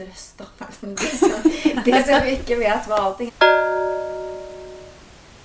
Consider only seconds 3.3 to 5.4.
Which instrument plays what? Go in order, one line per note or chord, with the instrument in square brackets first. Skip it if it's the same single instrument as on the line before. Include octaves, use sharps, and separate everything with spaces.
[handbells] F#4 D5 D#5 A#5 F6 G#6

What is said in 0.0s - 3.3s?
røst. De som, ikke vet hva allting